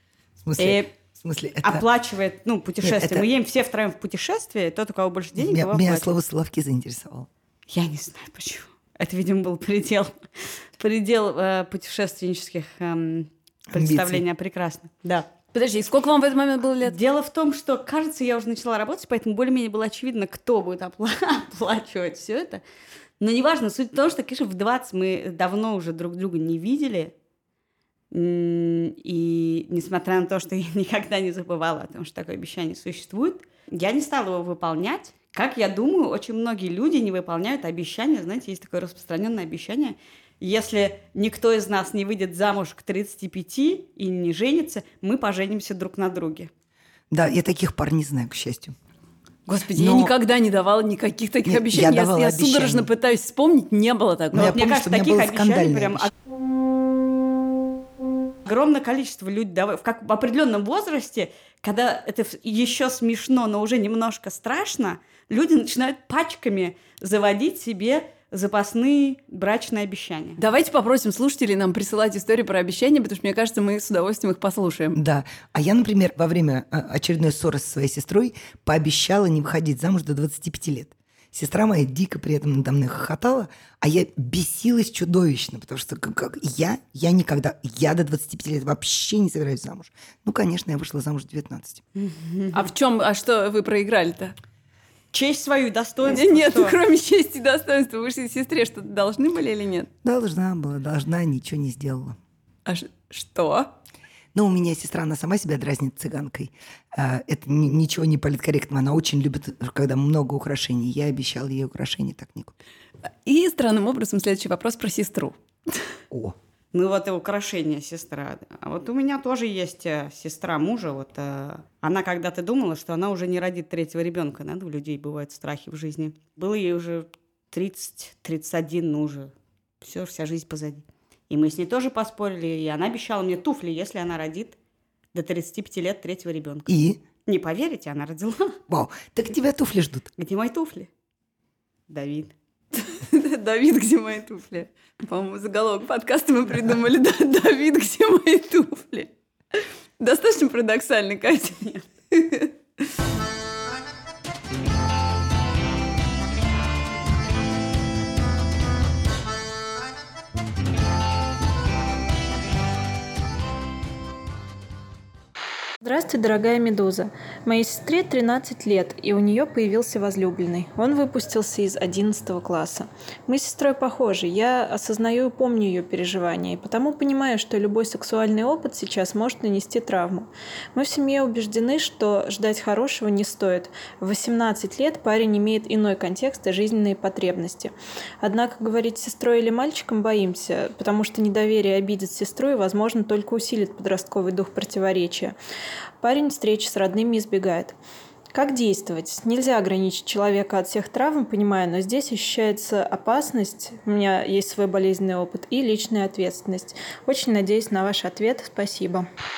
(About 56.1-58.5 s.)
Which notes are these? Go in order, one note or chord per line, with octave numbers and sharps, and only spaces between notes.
C4
C4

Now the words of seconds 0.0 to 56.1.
В смысле, Э, в смысле это... Оплачивает, ну, путешествие. Нет, это- Мы едем все втроем в путешествие, тот, у кого больше денег, меня, его меня слово «Соловки» заинтересовало. Я не знаю почему. Это, видимо, был предел, предел э, путешественнических эм, представлений о прекрасном. Да. Подожди, сколько вам в этот момент было лет? Дело в том, что, кажется, я уже начала работать, поэтому более-менее было очевидно, кто будет опла- оплачивать все это. Но неважно, суть в том, что, конечно, в 20 мы давно уже друг друга не видели. И несмотря на то, что я никогда не забывала о том, что такое обещание существует, я не стала его выполнять. Как я думаю, очень многие люди не выполняют обещания. Знаете, есть такое распространенное обещание. Если никто из нас не выйдет замуж к 35 и не женится, мы поженимся друг на друге. Да, я таких пар не знаю, к счастью. Господи, я Но- никогда не давала никаких таких Нет, обещаний. я Я, давала я обещания. судорожно пытаюсь вспомнить, не было такого. я Вот мне помню, кажется, что у меня таких было обещаний прям обещание.